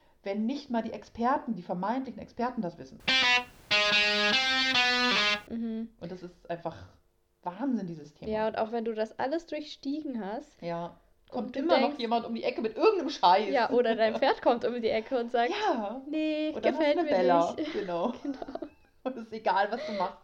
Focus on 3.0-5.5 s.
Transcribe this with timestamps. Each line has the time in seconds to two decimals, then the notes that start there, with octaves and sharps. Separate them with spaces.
3.09 C4
3.23 B3
3.71 G#3
3.92 G#3
4.33 C4
4.75 B3
5.11 G3
5.16 G#3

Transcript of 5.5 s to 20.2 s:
Mhm. Und das ist einfach Wahnsinn, dieses Thema. Ja, und auch wenn du das alles durchstiegen hast, Ja. Kommt immer noch denkst- jemand um die Ecke mit irgendeinem Scheiß. ja, oder dein Pferd kommt um die Ecke und sagt, Ja. nee, du gefällt mir Bella. nicht. Genau. Genau. Und es ist egal, was du machst.